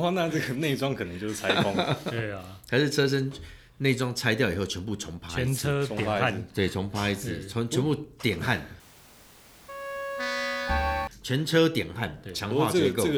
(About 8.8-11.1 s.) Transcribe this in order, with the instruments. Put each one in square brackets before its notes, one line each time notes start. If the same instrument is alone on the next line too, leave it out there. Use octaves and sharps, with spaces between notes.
[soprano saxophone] C#5
[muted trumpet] B3
[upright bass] D2 [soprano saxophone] C#5 [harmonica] G5 A5 C#6